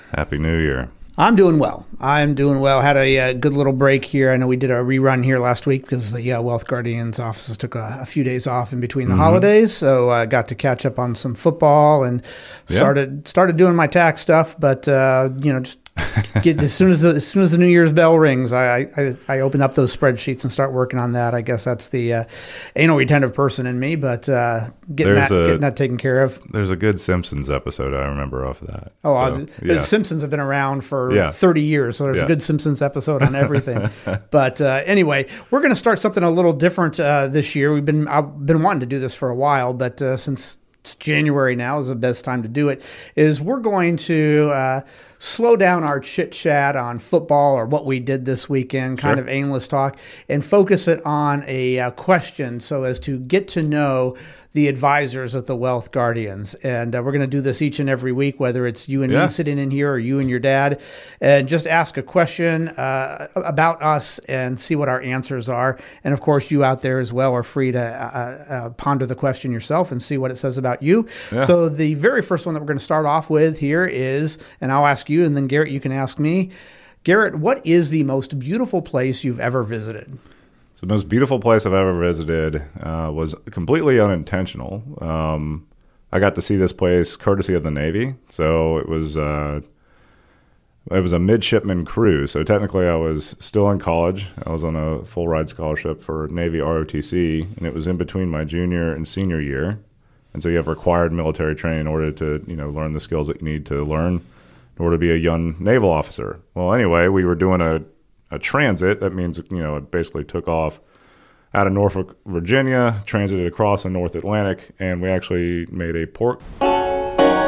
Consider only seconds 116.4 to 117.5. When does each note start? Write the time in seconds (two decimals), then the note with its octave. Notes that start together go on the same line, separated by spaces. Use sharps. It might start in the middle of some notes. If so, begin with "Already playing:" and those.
116.61 C#4 F#4 A4
117.18 D#3 F#3 C#4 F#4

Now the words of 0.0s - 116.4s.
Happy New Year. I'm doing well. I'm doing well. Had a, uh good little break here. I know we did a rerun here last week because the uh, Wealth Guardians offices took a, a few days off in between the holidays, so I got to catch up on some football and Yeah. started started doing my tax stuff. But uh, you know, just get as soon as the, as soon as the New Year's bell rings, I, I I open up those spreadsheets and start working on that. I guess that's the uh, anal retentive person in me, but uh, getting There's that a- getting that taken care of. There's a good Simpsons episode I remember off of that. Oh, So, uh, the yeah. Simpsons have been around for Yeah. 30 years, so there's Yeah. a good Simpsons episode on everything. but uh, anyway, we're going to start something a little different uh, this year. We've been I've been wanting to do this for a while, but uh, since it's January now is the best time to do it. Is we're going to uh, slow down our chit chat on football or what we did this weekend, kind Sure. of aimless talk, and focus it on a uh, question so as to get to know the advisors at the Wealth Guardians. And uh, we're going to do this each and every week, whether it's you and Yeah. me sitting in here or you and your dad, and just ask a question uh, about us and see what our answers are. And of course, you out there as well are free to uh, uh, ponder the question yourself and see what it says about you. So the very first one that we're going to start off with here is, and I'll ask you, and then Garrett, you can ask me. Garrett, what is the most beautiful place you've ever visited? So the most beautiful place I've ever visited uh, was completely unintentional. Um, I got to see this place courtesy of the Navy. So it was uh, it was a midshipman cruise. So technically, I was still in college. I was on a full ride scholarship for Navy ROTC, and it was in between my junior and senior year. And so you have required military training in order to you know learn the skills that you need to learn in order to be a young naval officer. Well, anyway, we were doing a a transit. That means you know it basically took off out of Norfolk, Virginia, transited across the North Atlantic, and we actually made a port